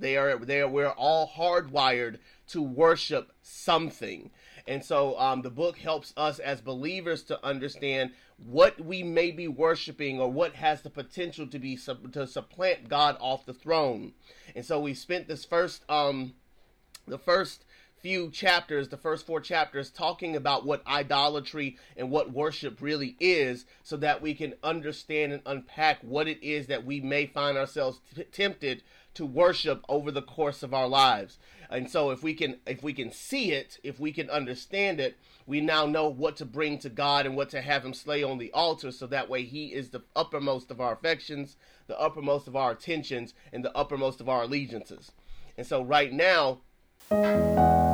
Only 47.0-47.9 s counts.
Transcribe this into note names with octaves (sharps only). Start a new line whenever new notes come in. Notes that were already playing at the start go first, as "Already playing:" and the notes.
G#3 D#5
E2
E2 F#5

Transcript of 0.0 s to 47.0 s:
They are they are we're all hardwired to worship something. And so um, the book helps us as believers to understand what we may be worshiping or what has the potential to be to supplant God off the throne. And so we spent this first um, the first few chapters, the first four chapters, talking about what idolatry and what worship really is, so that we can understand and unpack what it is that we may find ourselves t- tempted to worship over the course of our lives. And so if we can if we can see it, if we can understand it, we now know what to bring to God and what to have him slay on the altar so that way he is the uppermost of our affections, the uppermost of our attentions and the uppermost of our allegiances. And so right now